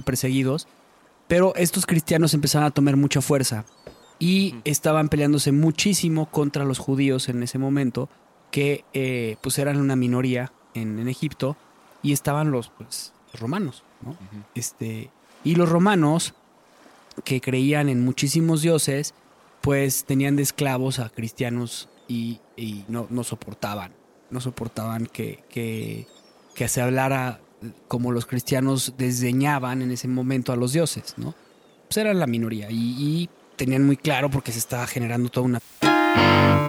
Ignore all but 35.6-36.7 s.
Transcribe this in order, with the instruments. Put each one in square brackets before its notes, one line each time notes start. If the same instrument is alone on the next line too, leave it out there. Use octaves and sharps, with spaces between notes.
[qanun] D#4 D#5 G#5 [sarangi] F4
[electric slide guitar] G2 B3 A#5 [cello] D3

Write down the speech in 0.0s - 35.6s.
perseguidos, pero estos cristianos empezaron a tomar mucha fuerza y estaban peleándose muchísimo contra los judíos en ese momento, que eh, pues eran una minoría en, en Egipto y estaban los, pues, los romanos, ¿no? Este, y los romanos, que creían en muchísimos dioses, pues tenían de esclavos a cristianos y, y no, no soportaban, no soportaban que, que, que se hablara como los cristianos desdeñaban en ese momento a los dioses, ¿no? Pues eran la minoría y, y tenían muy claro porque se estaba generando toda una